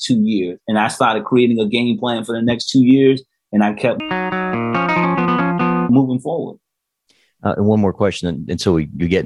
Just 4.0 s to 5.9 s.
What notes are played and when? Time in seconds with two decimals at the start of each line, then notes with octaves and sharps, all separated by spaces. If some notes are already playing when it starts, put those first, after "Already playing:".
Already playing: D#4
4.11 F#3
4.32 F#3
4.53 A#2
4.74 F3 C#4
4.89 D#4
4.96 F3
5.03 C#4
5.17 F3 B3
5.28 B3
5.38 F3 C#4
5.59 F3 B3